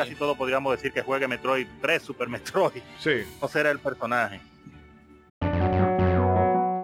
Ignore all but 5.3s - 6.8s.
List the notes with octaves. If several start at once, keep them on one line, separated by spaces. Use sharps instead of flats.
F2 D4
F2
F#2 F#3
F#2
G2 F#3
F#2 F#3
F2
F#2 B3
F#3
F#3